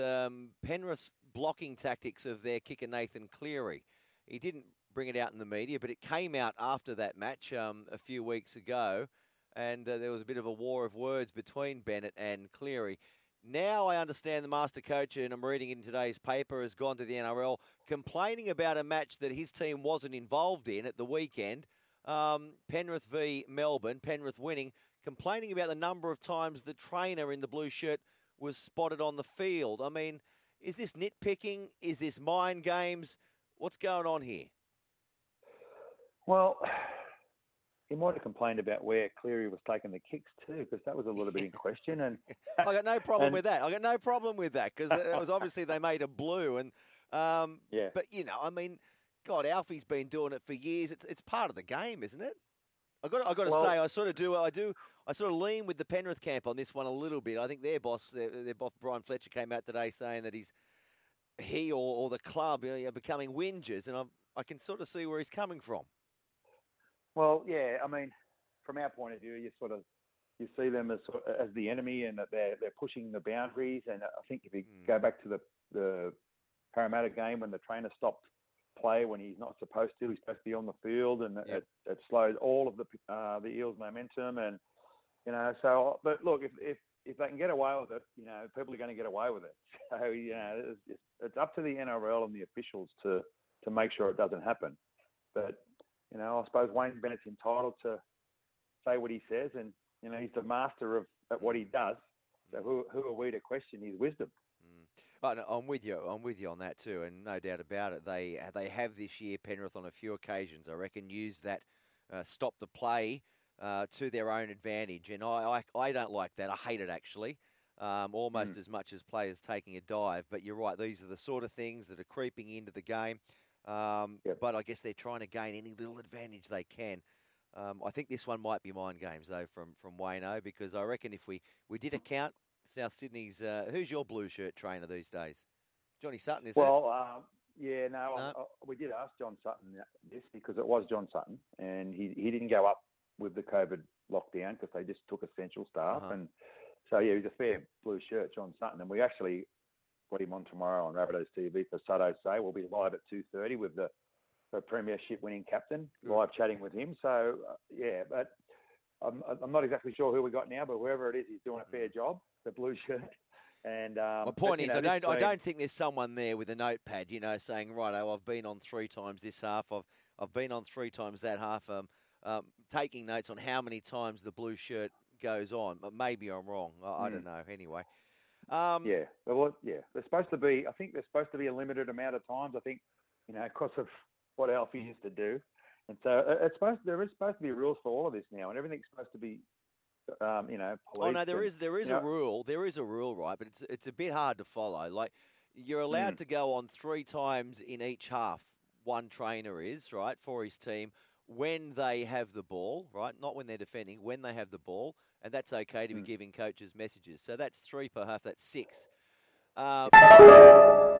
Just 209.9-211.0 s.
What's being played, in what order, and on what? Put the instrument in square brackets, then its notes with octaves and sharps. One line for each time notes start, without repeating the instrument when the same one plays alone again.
[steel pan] A5
D#5
E5
G#4
D5